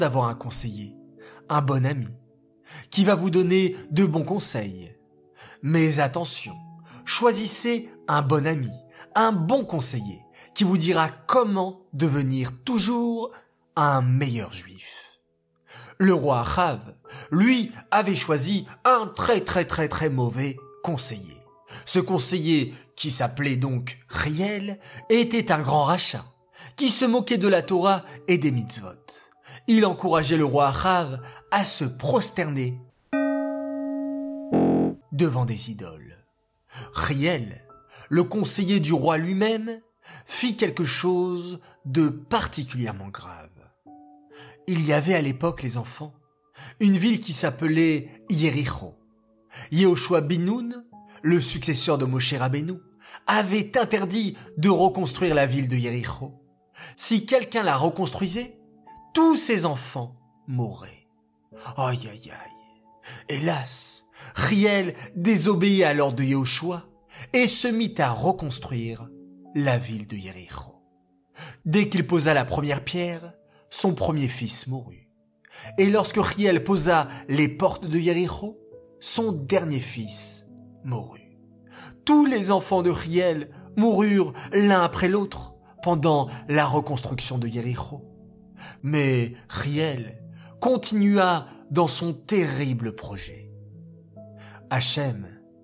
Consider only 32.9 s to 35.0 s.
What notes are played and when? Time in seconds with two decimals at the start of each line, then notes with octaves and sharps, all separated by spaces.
33.13 C#4 D#5
34.52 F1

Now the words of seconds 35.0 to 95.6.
devant des idoles. Riel, le conseiller du roi lui-même, fit quelque chose de particulièrement grave. Il y avait à l'époque, les enfants, une ville qui s'appelait Yericho. Yehoshua Binoun, le successeur de Moshe Rabbeinu, avait interdit de reconstruire la ville de Yericho. Si quelqu'un la reconstruisait, tous ses enfants mourraient. Aïe aïe aïe. Hélas, Riel désobéit à l'ordre de Yahushua et se mit à reconstruire la ville de Yericho. Dès qu'il posa la première pierre, son premier fils mourut. Et lorsque Riel posa les portes de Yericho, son dernier fils mourut. Tous les enfants de Riel moururent l'un après l'autre pendant la reconstruction de Yericho. Mais Riel continua dans son terrible projet. Hachem